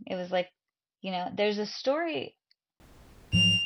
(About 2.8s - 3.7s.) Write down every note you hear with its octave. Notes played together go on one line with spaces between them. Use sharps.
G#2 F3 F#3 F7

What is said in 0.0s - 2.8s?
It was like, you know, there's a story